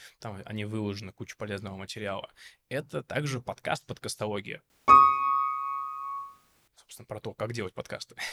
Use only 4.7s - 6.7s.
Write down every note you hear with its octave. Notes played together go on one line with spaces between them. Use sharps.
C#6 D#6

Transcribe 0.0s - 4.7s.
Там они выложены, куча полезного материала. Это также подкаст «Подкастология».